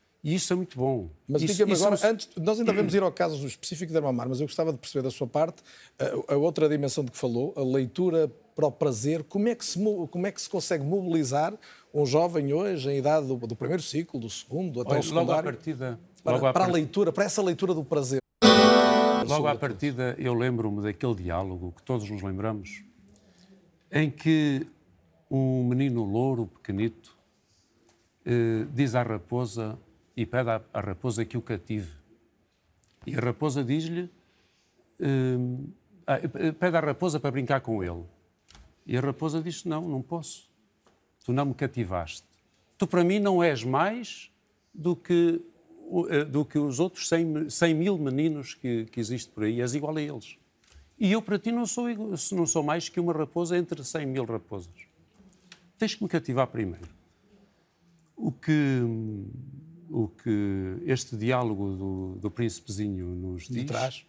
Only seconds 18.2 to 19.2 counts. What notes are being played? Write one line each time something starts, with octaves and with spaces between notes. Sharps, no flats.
A3 B3 D4 F#4 G4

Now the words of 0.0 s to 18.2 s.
E isso é muito bom. Mas diga-me agora, é antes, nós ainda vamos ir ao caso específico de Armamar, mas eu gostava de perceber da sua parte a, a outra dimensão de que falou, a leitura para o prazer. Como é que se, mo- como é que se consegue mobilizar um jovem hoje, em idade do, do primeiro ciclo, do segundo, até Olha, o logo à secundário, partida, para, logo à para a par- leitura, para essa leitura do prazer?